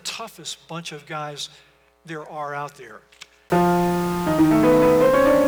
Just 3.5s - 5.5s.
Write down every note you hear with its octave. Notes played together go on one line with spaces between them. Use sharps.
F3 F4
D#3 D#4
D#3 D#4
A3 A4
B3 B4
B3 B4
C4 C5
C#4 C#5
D4 D5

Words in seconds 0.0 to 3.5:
toughest bunch of guys there are out there.